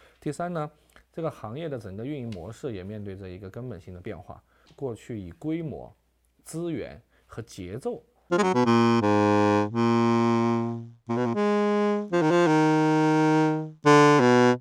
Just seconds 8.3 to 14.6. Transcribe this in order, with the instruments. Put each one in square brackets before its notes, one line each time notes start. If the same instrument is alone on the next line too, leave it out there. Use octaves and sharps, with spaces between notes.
[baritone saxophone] F3
G#3
F#3
B2
A#2
G#2
A#2
A#2
B2
A#2
G#3
F3
D#3
F3
D#3
D3
B2